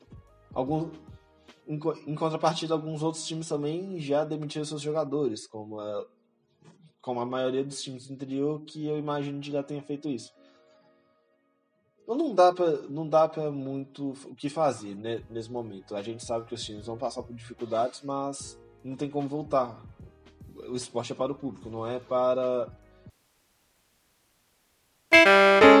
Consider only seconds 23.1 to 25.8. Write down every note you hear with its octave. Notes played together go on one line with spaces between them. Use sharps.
E4 C7
G3
G#3 C#4 A4